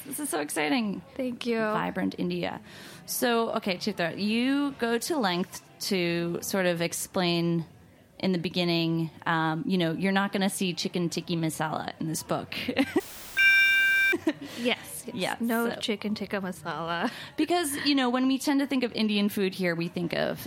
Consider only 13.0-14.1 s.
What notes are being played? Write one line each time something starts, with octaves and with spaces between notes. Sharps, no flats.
G6 D7 F7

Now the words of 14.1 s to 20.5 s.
Yes. yes. Yes, No so- chicken tikka masala. Because, you know, when we tend to think of Indian food here, we think of